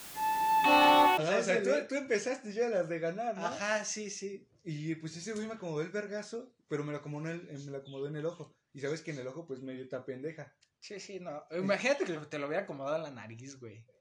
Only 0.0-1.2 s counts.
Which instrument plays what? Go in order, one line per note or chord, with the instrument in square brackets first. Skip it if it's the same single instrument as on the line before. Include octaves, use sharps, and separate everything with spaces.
[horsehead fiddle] A5
[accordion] C4 D4 [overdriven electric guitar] F#4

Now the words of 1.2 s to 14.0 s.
Ajá, o sea, tú, tú empezaste ya las de ganar, ¿no? Ajá, sí, sí. Y pues ese güey me acomodó el vergazo, pero me lo acomodó en el, me lo acomodó en el ojo. Y sabes que en el ojo pues medio está pendeja. Sí, sí, no. Imagínate que te lo hubiera acomodado en la nariz, güey.